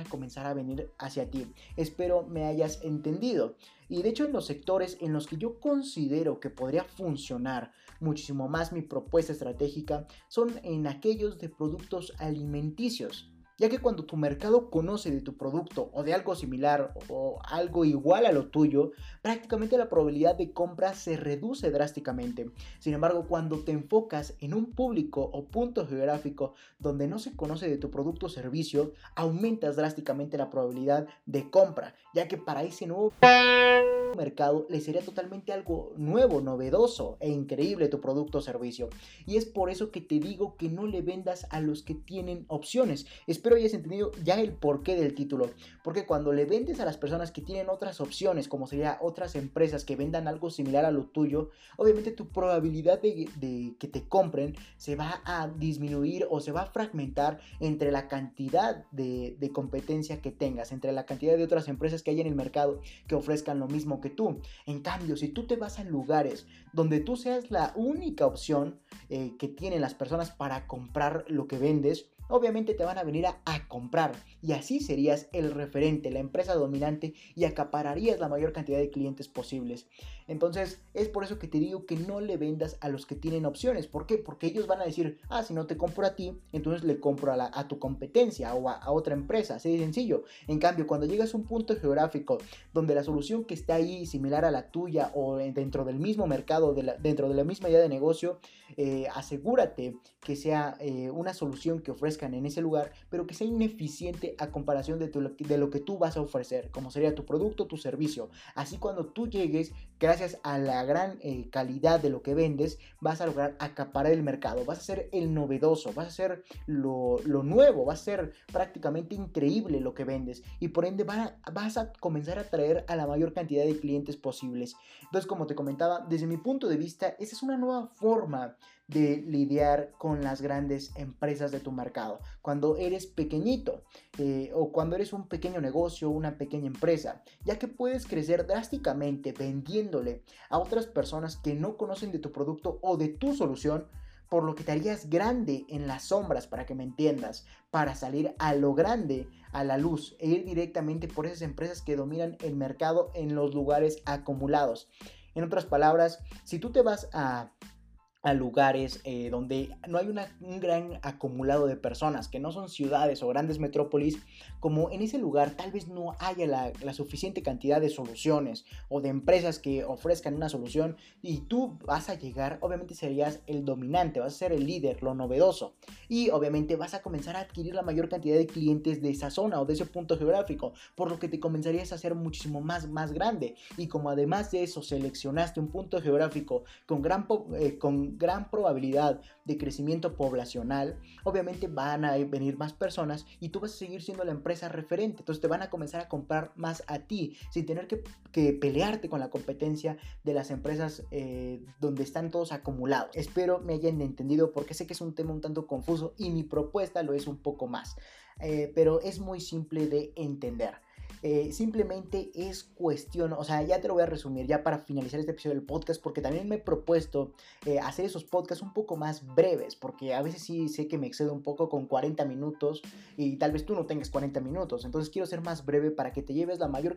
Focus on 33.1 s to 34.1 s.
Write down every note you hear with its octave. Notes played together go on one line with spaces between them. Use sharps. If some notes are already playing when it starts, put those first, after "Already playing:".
B3